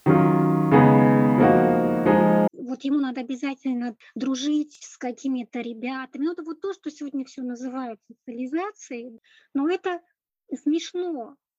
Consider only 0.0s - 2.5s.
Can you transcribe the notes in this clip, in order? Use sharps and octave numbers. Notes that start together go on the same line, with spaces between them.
D#3 F#3 C#4 F4
C#3 G#3 B3 D#4 G#4
F3 A#3 D#4 F#4
F3 G#3 D#4 G#4